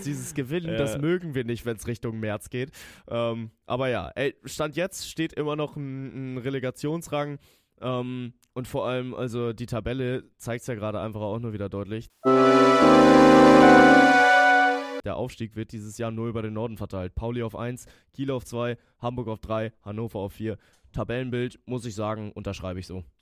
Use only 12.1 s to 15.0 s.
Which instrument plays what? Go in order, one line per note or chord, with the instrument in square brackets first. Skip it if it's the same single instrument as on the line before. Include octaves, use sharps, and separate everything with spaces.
[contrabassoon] C3 [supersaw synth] C#4 B4 D5 [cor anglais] E5
[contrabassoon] D#2 [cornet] C4
[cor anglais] F#5